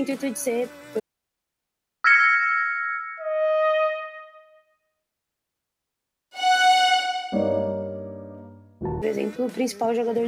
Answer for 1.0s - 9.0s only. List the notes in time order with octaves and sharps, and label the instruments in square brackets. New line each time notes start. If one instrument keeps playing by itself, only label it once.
[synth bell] E6 F6 G#6 A#6 C#7
[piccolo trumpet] D#5
[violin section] F#5
[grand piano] G2 G3 A#3 D#4 C#5 D5
D#1 F#4 A5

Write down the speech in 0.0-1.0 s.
intuito de ser, por